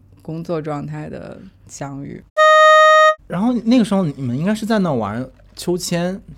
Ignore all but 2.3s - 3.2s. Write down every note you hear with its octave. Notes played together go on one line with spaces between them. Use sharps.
D#5